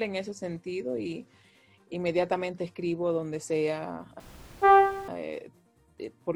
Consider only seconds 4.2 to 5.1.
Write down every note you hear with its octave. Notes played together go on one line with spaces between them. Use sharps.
G4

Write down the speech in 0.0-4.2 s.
en ese sentido y inmediatamente escribo donde sea.